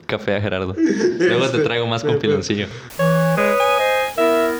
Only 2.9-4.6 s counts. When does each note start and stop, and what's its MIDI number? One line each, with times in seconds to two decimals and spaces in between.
2.99 3.36 52
2.99 3.34 73
3.37 3.51 56
3.37 3.78 71
3.37 3.78 73
3.37 3.78 87
3.60 4.09 80
3.79 4.05 72
3.79 4.05 75
4.18 4.57 59
4.18 4.57 64
4.18 4.57 70
4.18 4.47 76